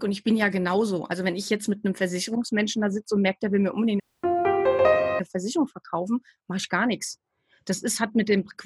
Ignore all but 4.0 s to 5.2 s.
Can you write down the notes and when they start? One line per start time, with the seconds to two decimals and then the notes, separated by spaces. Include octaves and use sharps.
4.23 F4
4.45 G4
4.65 C5
4.79 C5
4.85 D#5